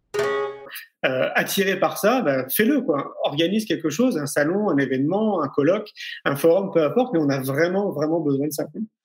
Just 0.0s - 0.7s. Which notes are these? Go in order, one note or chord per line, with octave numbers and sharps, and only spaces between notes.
G#3 A3 C#4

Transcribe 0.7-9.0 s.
euh, attiré par ça, bah, fais-le quoi. Organise quelque chose, un salon, un événement, un colloque, un forum, peu importe, mais on a vraiment vraiment besoin de ça.